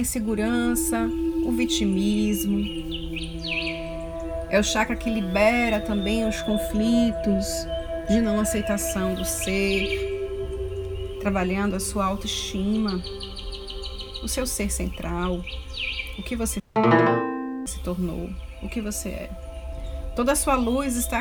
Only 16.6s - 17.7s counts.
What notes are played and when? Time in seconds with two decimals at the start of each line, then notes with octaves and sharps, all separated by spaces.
16.76 A3
16.83 A#2
16.91 E3
16.99 A#2
17.06 C4